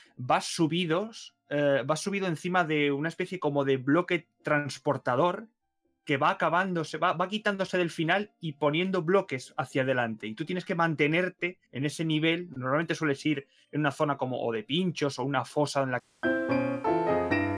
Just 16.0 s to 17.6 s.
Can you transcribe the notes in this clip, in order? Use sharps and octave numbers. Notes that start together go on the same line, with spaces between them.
C4 E4 G6
B2 C#4 C5 D7
E3 E4 F4 A4
F2 G#4 D#5
G2 E4 A#6 D7 E7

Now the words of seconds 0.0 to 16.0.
vas subidos eh, va subido encima de una especie como de bloque transportador que va acabándose, va, va quitándose del final y poniendo bloques hacia adelante. Y tú tienes que mantenerte en ese nivel. Normalmente sueles ir en una zona como o de pinchos o una fosa en la